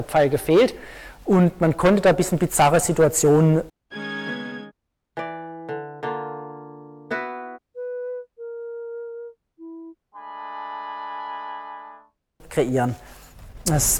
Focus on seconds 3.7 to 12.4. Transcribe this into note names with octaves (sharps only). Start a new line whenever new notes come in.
D#3 G#3 C#4 D#4 G#6
D#2 C#3 B3
E3 D5
D3
D3 A#3 F4
B3 E4 F#4 B4
B4
A#4
E4
G#3 A3 D4 G#5 B5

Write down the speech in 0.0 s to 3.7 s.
Pfeil gefehlt und man konnte da ein bisschen bizarre Situationen